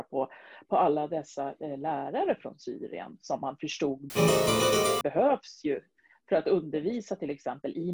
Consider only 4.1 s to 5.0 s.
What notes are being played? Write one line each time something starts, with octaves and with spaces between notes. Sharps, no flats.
A2 C#3 E3 G3
D#4 F#4 A4 C5 E5
A2 D4 F4 B5 D6
B3 C4 F#4 B4
G#3 F#4 G4 A4
F5 B5 D6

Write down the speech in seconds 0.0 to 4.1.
på, på alla dessa lärare från Syrien som man förstod